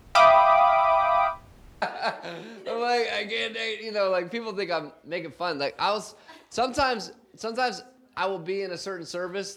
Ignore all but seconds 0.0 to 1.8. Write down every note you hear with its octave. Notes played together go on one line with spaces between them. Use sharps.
E5 F5 G5 B5 D6 D#6